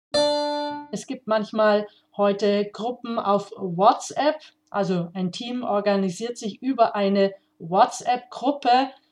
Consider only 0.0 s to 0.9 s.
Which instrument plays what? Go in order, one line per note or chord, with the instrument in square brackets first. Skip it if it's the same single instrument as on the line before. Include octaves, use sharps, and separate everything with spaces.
[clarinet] D4 [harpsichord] D5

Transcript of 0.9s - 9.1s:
Es gibt manchmal heute Gruppen auf WhatsApp. Also ein Team organisiert sich über eine WhatsApp-Gruppe.